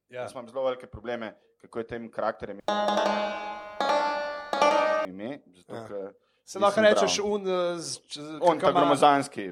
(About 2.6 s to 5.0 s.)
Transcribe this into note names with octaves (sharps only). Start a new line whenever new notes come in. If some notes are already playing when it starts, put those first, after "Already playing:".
G#3
G#3
A3
G#3
C#4
D4
C#4
D4
D#4